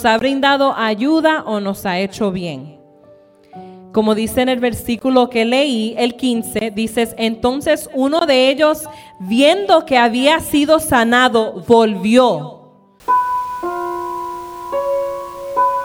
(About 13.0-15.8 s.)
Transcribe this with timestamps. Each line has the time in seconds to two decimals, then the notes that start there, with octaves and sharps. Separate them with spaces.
13.08 B4
13.63 F4
14.72 C#5
15.56 B4